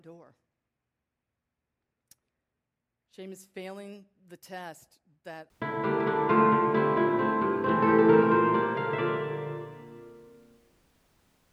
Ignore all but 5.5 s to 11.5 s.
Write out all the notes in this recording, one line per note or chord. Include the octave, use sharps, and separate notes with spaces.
D3 E4
G3 A#3 D4
E4
D3 D4
F3 A3 C4 F4
D3
G3 C4 E4
A#2 E4
A3 C4
G2
E3 A3 C4
A2 G4 A4
A4
E3 A3 C4 A#4
A#4
A#2 C5
G3 A#3 D5
D3 F5
E5
F3 A#3 D5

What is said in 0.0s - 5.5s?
door. Shame is failing the test that